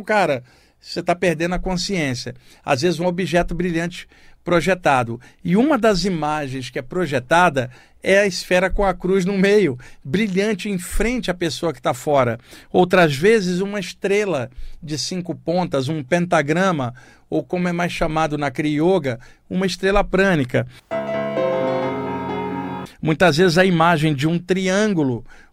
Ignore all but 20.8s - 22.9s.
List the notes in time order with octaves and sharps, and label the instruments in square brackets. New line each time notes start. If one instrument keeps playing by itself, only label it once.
[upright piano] C#2 E5
E5
C#2
F#3 C5
G#4
C3
F#4
F#2 G#4
F#2
F#3 G#4
C#3